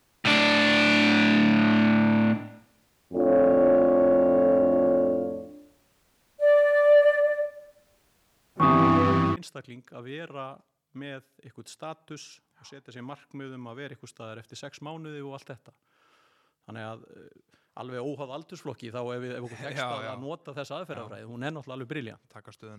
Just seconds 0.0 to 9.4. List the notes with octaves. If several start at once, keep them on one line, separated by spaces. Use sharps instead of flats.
A2 D4
F2 A2 D4 F4 A4 C#5
D5
E2 G2 C3 E3 C#6 D#6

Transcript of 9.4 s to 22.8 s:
einstakling að vera með eitthvað status og setja sér markmiðum að vera eitthvað staðar eftir sex mánuði og allt þetta. Þannig að uh, alveg óháð aldursflokki þá ef, við- ef okkur tekst að, nota þessa aðferðafræði, hún er náttúrulega alveg briljant